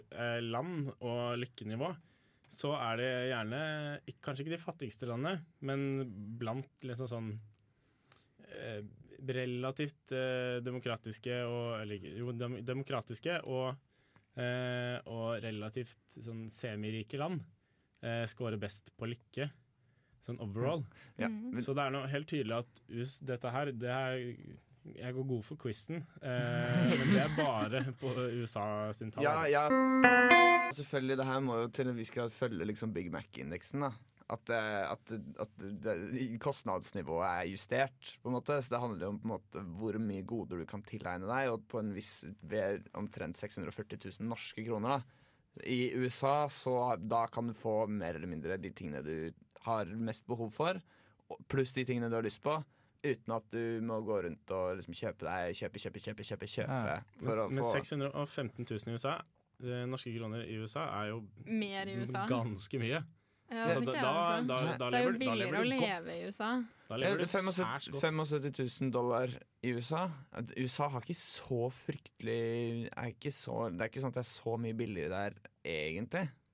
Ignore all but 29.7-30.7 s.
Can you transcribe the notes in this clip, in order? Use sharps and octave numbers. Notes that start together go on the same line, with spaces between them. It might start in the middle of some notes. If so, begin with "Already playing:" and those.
Already playing: C4
B3
F4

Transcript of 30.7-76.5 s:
selvfølgelig. Det her må jo til en viss grad følge liksom Big Mac-indeksen. da at, eh, at, at kostnadsnivået er justert, på en måte. Så det handler om på en måte hvor mye goder du kan tilegne deg, og på en viss ved omtrent 640 000 norske kroner. da I USA så da kan du få mer eller mindre de tingene du har mest behov for, pluss de tingene du har lyst på. Uten at du må gå rundt og liksom kjøpe deg Kjøpe, kjøpe, kjøpe, kjøpe, kjøpe Ja. for å Men 615 000 i USA, eh, norske kroner i USA, er jo Mer i USA. ganske mye. Ja, altså, da, tenkte jeg da, da, da, Det er jo billigere å leve godt. i USA. Da lever du 75 særs godt. 75 000 dollar i USA. USA har ikke så fryktelig er ikke så, Det er ikke sånn at det er så mye billigere der, egentlig.